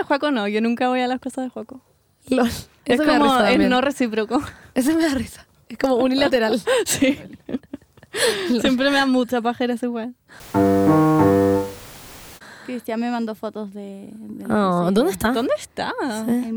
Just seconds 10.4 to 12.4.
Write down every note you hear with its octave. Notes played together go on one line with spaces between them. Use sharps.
G2
D#3
G2